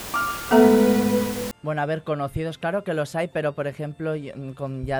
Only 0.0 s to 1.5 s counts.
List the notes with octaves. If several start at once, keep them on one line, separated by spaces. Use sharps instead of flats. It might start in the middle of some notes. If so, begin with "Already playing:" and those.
D6 F6
G#2 A3 B3 A4 B4 E5 F#5 A#5